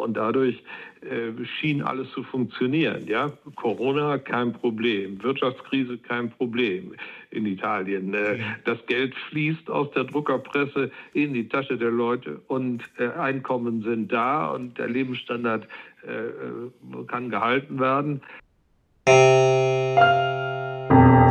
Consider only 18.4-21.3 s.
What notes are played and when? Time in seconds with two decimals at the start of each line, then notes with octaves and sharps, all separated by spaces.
19.07 C3
19.97 F5 F6
20.90 E1 F2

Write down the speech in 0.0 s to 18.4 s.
Und dadurch äh, schien alles zu funktionieren. Ja, Corona kein Problem, Wirtschaftskrise kein Problem in Italien. Äh, das Geld fließt aus der Druckerpresse in die Tasche der Leute und äh, Einkommen sind da und der Lebensstandard äh, kann gehalten werden.